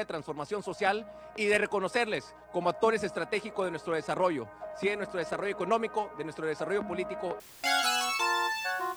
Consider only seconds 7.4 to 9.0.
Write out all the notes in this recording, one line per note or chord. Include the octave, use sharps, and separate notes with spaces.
C#4 F5 F#5 G#6
B3 G#5 E6 F#6
C#6 E6
F4 A#4 A5
C#5 F#5
F4 F#4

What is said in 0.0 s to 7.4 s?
transformación social y de reconocerles como actores estratégicos de nuestro desarrollo, sí, de nuestro desarrollo económico, de nuestro desarrollo político